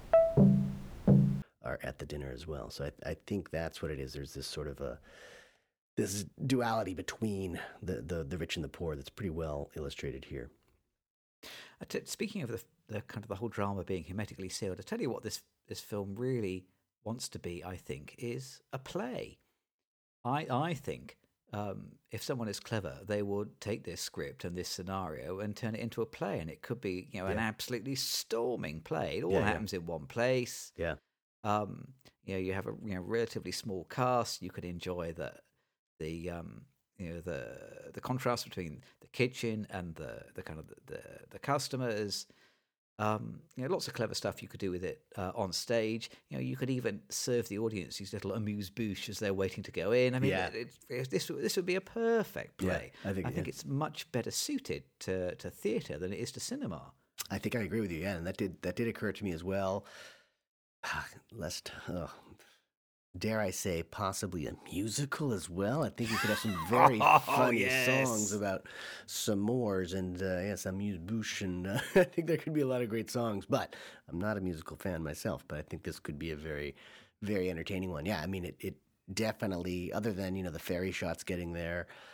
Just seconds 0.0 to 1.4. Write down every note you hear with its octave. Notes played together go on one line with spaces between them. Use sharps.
E5
C#3 E3 G3
C#3 E3 G3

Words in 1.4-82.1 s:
are at the dinner as well. So I, I think that's what it is. There's this sort of a this duality between the, the the rich and the poor that's pretty well illustrated here. Speaking of the, the kind of the whole drama being hermetically sealed, I tell you what this this film really wants to be. I think is a play. I I think um, if someone is clever, they would take this script and this scenario and turn it into a play, and it could be you know an absolutely storming play. It all Yeah, yeah. happens in one place. Yeah. Um, you know, you have a you know relatively small cast. You could enjoy the the um, you know the the contrast between the kitchen and the the kind of the the, the customers. Um, you know, lots of clever stuff you could do with it uh, on stage. You know, you could even serve the audience these little amuse bouche as they're waiting to go in. I mean, Yeah. it, it, this this would be a perfect Yeah, play. I think- I think yeah. it's much better suited to to theatre than it is to cinema. I think I agree with you. Yeah, and that did that did occur to me as well. Lest, oh, dare I say, possibly a musical as well. I think you could have some very Oh, funny yes. songs about s'mores and uh, yes, amuse bouche, and uh, I think there could be a lot of great songs. But I'm not a musical fan myself, but I think this could be a very, very entertaining one. Yeah, I mean, it, it definitely, other than you know the fairy shots getting there,